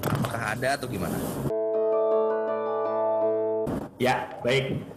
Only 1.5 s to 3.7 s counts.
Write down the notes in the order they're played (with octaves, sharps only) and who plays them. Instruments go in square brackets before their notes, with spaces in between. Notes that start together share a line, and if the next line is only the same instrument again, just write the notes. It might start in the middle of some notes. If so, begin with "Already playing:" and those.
Already playing: [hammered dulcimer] A2
A3 D#5
D5
A3 C#5
B4
A2 D5
G#5
A2 A5
A2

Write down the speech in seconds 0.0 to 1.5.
Apakah ada atau gimana?